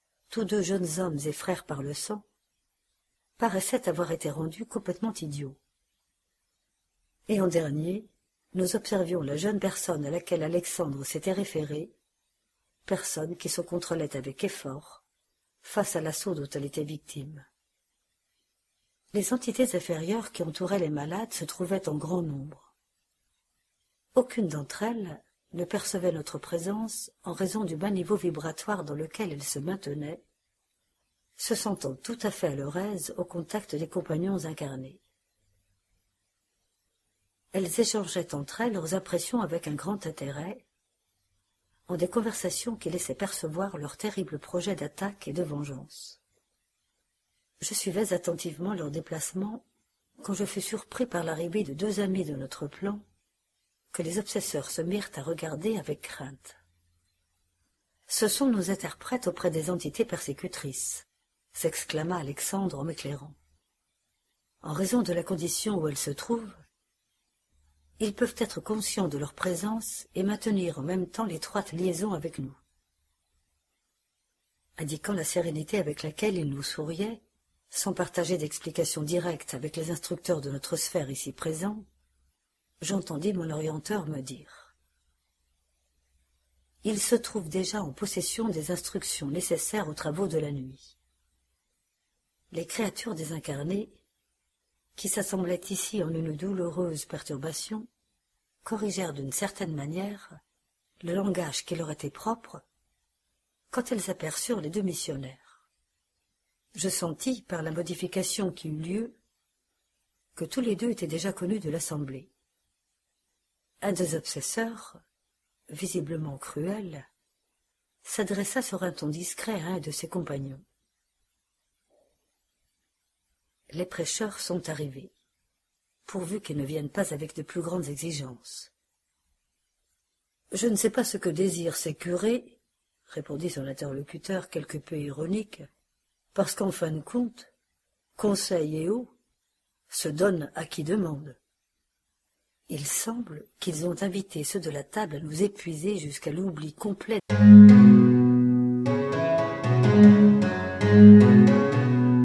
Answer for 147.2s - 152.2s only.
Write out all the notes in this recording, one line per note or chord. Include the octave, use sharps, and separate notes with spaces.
G#2 G#3
B2 B3
C#3 C#4
E3 E4
C#3 C#4
B2 B3
G#2 G#3
C#3
F#2 F#3
G#2 G#3
B2 B3
C#3 C#4
B2 B3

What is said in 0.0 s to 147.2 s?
tous deux jeunes hommes et frères par le sang, paraissaient avoir été rendus complètement idiots. Et en dernier, nous observions la jeune personne à laquelle Alexandre s'était référé, personne qui se contrôlait avec effort face à l'assaut dont elle était victime. Les entités inférieures qui entouraient les malades se trouvaient en grand nombre. Aucune d'entre elles ne percevait notre présence en raison du bas niveau vibratoire dans lequel elles se maintenaient, se sentant tout à fait à leur aise au contact des compagnons incarnés. Elles échangeaient entre elles leurs impressions avec un grand intérêt, en des conversations qui laissaient percevoir leurs terribles projets d'attaque et de vengeance. Je suivais attentivement leur déplacement quand je fus surpris par l'arrivée de deux amis de notre plan que les obsesseurs se mirent à regarder avec crainte. Ce sont nos interprètes auprès des entités persécutrices, s'exclama Alexandre en m'éclairant. En raison de la condition où elles se trouvent, ils peuvent être conscients de leur présence et maintenir en même temps l'étroite liaison avec nous. Indiquant la sérénité avec laquelle ils nous souriaient, sans partager d'explications directes avec les instructeurs de notre sphère ici présents, j'entendis mon orienteur me dire Il se trouve déjà en possession des instructions nécessaires aux travaux de la nuit. Les créatures désincarnées, qui s'assemblaient ici en une douloureuse perturbation, corrigèrent d'une certaine manière le langage qui leur était propre quand elles aperçurent les deux missionnaires je sentis, par la modification qui eut lieu, que tous les deux étaient déjà connus de l'Assemblée. Un des obsesseurs, visiblement cruel, s'adressa sur un ton discret à un de ses compagnons. Les prêcheurs sont arrivés, pourvu qu'ils ne viennent pas avec de plus grandes exigences. Je ne sais pas ce que désirent ces curés, répondit son interlocuteur quelque peu ironique, parce qu'en fin de compte, conseil et eau se donnent à qui demande. Il semble qu'ils ont invité ceux de la table à nous épuiser jusqu'à l'oubli complet